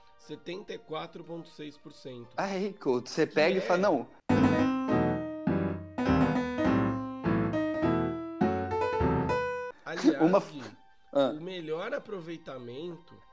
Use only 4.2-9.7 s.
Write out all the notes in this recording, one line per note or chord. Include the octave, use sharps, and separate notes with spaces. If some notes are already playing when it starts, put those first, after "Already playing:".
G1 G2 D#3 A3 B3
C4
B3
D#4
C4
E2 B2 F#3 A3 D#4
F#2 E3 G3
B3
E1 D#2 D#3 G3 C4
B3
B3
D#4
B1 A2 G3 C4
B1 A2 E3 A3
D#4
D#4
E2 B2 A3 E4
F#2 F#3 A3 F#4
A4
B4
A4
E1 E2 C3 F#3
B4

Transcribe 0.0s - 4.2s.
74,6%. Aí, Couto, você pega e fala, não.